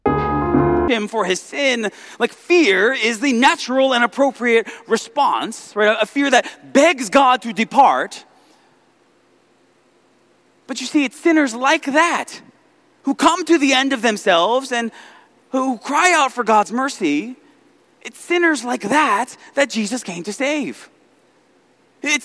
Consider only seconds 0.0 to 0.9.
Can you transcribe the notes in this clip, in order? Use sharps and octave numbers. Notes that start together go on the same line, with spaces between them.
D2 G#4
D3
F4
D2
F4